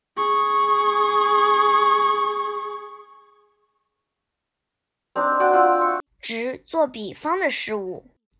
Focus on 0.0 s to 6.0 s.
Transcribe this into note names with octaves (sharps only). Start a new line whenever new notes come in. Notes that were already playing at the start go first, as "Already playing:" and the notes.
G#4 C#6
C4 D4 D#4 C5
F#4 F#5 G5 A5
F4 E6
E5 C#6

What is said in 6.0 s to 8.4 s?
指做比方的事物。